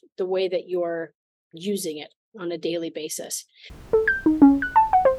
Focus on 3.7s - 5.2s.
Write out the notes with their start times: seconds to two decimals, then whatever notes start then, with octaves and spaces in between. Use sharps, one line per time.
3.93 A4
4.08 G6
4.26 D#4
4.42 C#4
4.62 F#6
4.76 A5
4.93 F#5
5.05 C5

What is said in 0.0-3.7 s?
the way that you're using it on a daily basis.